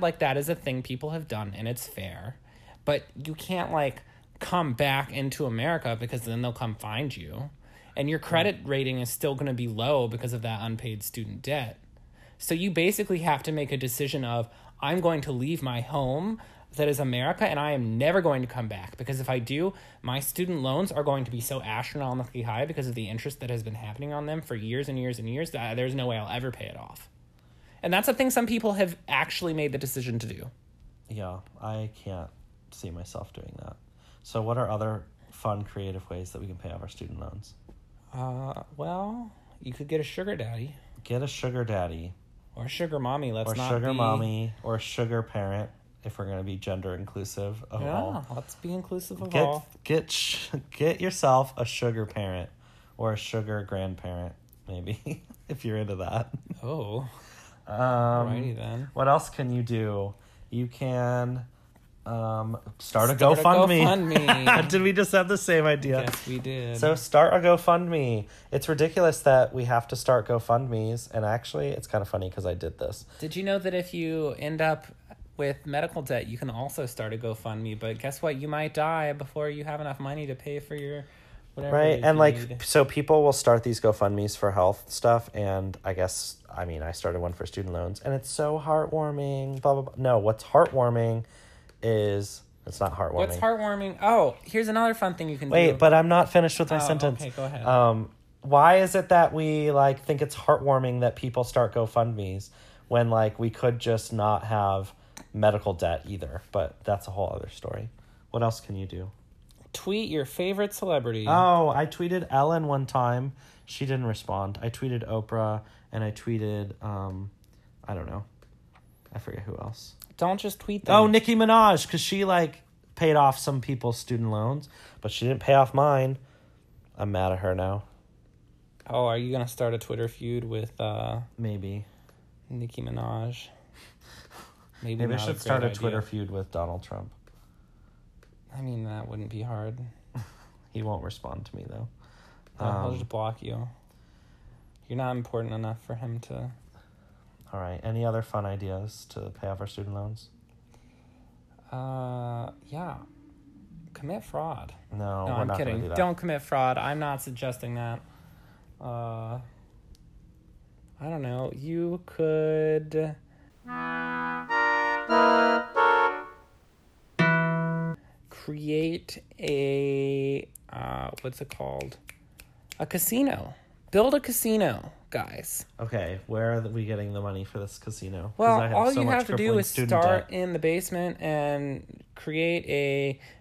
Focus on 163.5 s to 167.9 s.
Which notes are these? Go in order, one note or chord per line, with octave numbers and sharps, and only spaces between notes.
E3 B3
D4 F4 A#4 A#5
A#3 E4 B4 D#5 F6
D4 F#4 A4 A#4 C#5
E3